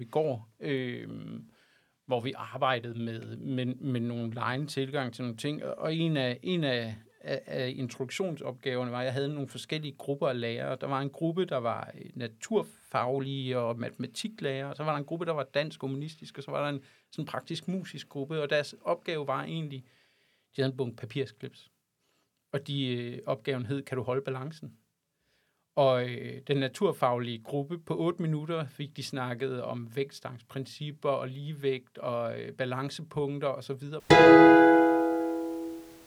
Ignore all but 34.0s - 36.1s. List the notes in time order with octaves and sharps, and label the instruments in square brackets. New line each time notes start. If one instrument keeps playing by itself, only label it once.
[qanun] E4 G#4 B4 F5